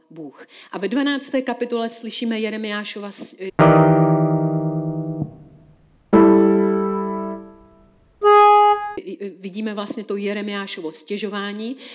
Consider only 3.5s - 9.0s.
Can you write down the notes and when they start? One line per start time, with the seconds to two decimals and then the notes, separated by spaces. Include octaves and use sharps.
3.59 D#3 E3 G4 A#4 D5 D#5
6.13 G3 E4 A4
8.24 G#4